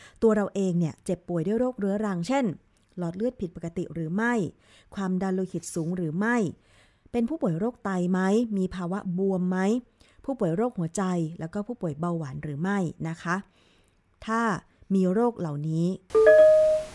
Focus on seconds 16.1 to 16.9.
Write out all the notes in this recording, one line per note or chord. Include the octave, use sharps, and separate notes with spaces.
A4
D#5
D#5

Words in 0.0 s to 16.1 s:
ตัวเราเองเนี่ยเจ็บป่วยด้วยโรคเรื้อรัง เช่นหลอดเลือดผิดปกติหรือไม่ความดันโลหิตสูงหรือไม่เป็นผู้ป่วยโรคไตไหมมีภาวะบวมไหมผู้ป่วยโรคหัวใจแล้วก็ผู้ป่วยเบาหวานหรือไม่นะคะถ้ามีโรคเหล่านี้